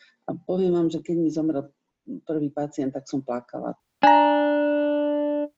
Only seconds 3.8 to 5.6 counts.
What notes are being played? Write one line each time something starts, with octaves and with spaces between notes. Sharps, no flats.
D4 G#5 A#5